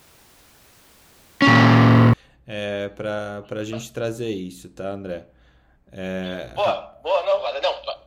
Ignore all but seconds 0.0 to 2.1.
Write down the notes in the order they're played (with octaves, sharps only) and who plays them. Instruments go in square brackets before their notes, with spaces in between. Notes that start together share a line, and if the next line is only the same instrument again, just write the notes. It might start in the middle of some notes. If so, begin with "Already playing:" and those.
[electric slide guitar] A#2 C#4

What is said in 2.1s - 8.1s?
é, para a gente trazer isso, tá, André? É... Boa, boa, não, vale, não,